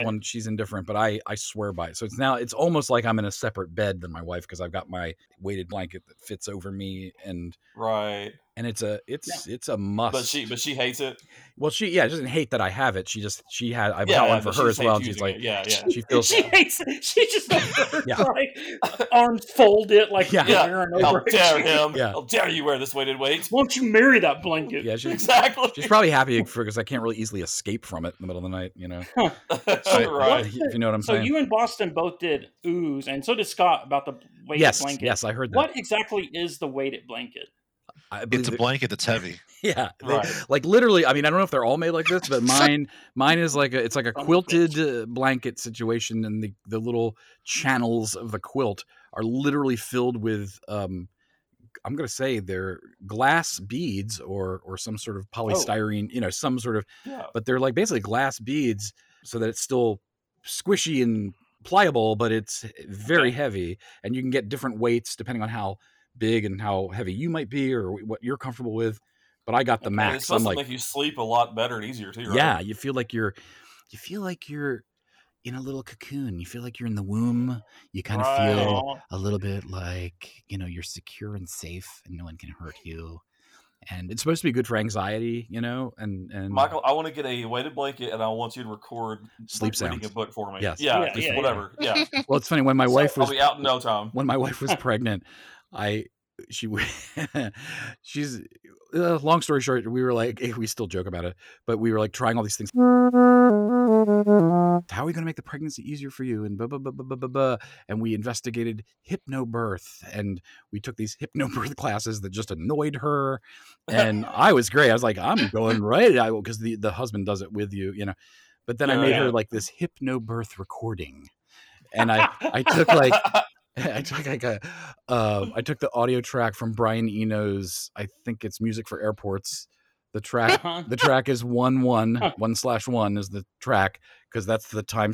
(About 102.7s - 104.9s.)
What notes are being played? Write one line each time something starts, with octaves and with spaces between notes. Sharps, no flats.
B3
B3
G#3
B3
A3
G#3
G#3
E3
F3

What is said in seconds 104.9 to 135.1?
How are we going to make the pregnancy easier for you? And blah blah blah blah blah blah. blah. And we investigated hypnobirth, and we took these hypnobirth classes that just annoyed her. And I was great. I was like, I'm going right i will because the the husband does it with you, you know. But then I made yeah. her like this hypnobirth recording, and I I took like I took like a, uh, I took the audio track from Brian Eno's. I think it's music for airports. The track, Uh-huh. the track is one one one slash one is the track because that's the time